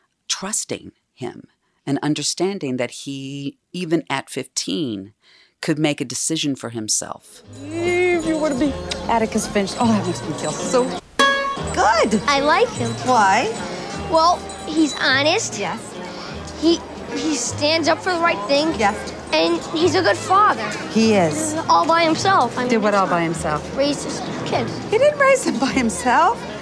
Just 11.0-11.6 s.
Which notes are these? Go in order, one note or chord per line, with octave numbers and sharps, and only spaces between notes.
C#5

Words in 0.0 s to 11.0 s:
trusting him and understanding that he, even at 15, could make a decision for himself. If you want to be Atticus Finch, oh, that makes me feel so